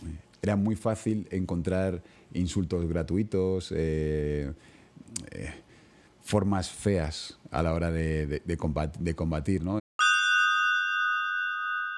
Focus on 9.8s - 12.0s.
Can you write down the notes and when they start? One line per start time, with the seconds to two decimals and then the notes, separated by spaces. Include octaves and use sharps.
9.99 D#6 F#6 G6